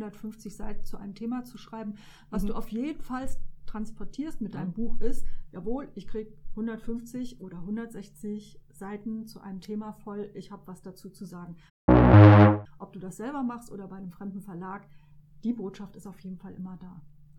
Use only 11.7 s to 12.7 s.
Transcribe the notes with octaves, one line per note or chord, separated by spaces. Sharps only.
B1
G#2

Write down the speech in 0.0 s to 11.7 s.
150 Seiten zu einem Thema zu schreiben. Was mhm. du auf jeden Fall transportierst mit deinem Buch ist, jawohl, ich kriege 150 oder 160 Seiten zu einem Thema voll, ich habe was dazu zu sagen.